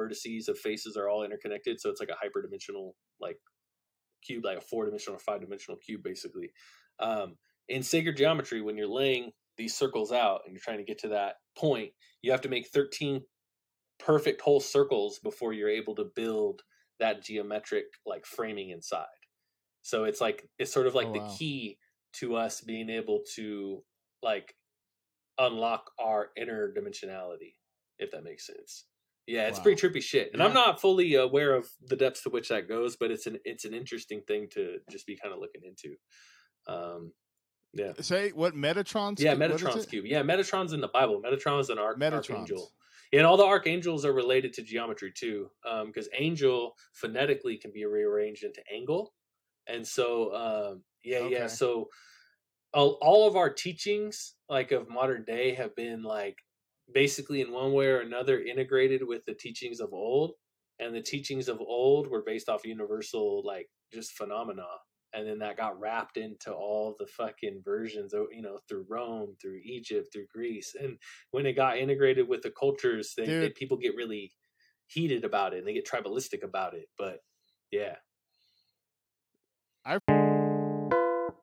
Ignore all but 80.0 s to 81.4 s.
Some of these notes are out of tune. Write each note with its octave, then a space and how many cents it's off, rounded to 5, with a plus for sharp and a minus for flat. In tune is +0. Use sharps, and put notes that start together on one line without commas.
D3 +0 G#3 +0
F4 -25 B4 +10